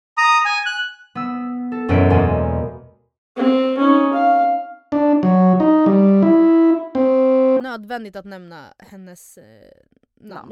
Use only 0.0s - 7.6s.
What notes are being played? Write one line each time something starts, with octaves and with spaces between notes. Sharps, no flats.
A#5 D#6
G#5
F#6
B3 E6
A4
E1 F#2 C#4 B4 D7
E2 B2 G#3 A#3 G#5 C6
C4
C#4 D#4
F5
D4
F#3
D#4
G3
E4
C4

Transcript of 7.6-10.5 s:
nödvändigt att nämna hennes eh, namn.